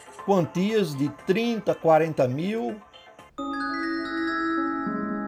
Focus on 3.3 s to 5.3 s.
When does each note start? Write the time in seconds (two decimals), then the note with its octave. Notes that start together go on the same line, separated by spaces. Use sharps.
3.38 C#4 D#6
3.53 G#6
3.60 F#6
3.68 E4
3.74 B6
3.83 F#6 A#6
3.98 E4
4.05 E6 G#6
4.17 A#6
4.27 E4 E6 G#6
4.57 C#4
4.86 G#3